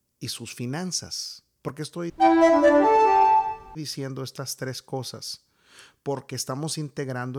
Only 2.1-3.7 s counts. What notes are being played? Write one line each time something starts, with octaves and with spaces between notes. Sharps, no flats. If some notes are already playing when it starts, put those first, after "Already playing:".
E4 G5
E5
D4
E4 D5
D4
G4
A4 A5
A4
G4